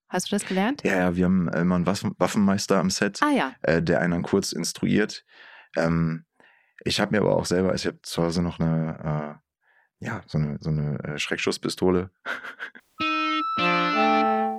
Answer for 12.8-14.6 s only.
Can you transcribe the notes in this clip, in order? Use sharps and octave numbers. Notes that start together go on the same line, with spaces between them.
D#4 E6
F3 D4
A3 G5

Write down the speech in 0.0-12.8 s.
Hast du das gelernt? Ja, ja, wir haben immer einen Waffen Waffenmeister am Set, Ah ja. äh, der einen dann kurz instruiert. Ähm, ich habe mir aber auch selber, ich habe zu Hause noch eine, äh, ja, so eine, so eine äh, Schreckschusspistole